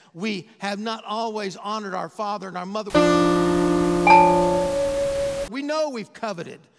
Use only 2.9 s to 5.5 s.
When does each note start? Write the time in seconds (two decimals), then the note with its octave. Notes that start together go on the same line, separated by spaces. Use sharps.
2.95 F3 D4 D#4
4.07 C#5 G#5 A5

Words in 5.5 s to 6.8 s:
We know we've coveted